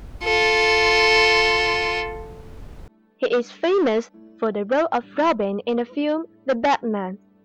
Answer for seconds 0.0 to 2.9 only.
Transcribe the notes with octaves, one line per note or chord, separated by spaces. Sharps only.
F4 A4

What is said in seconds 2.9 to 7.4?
He is famous for the role of Robin in the film The Batman.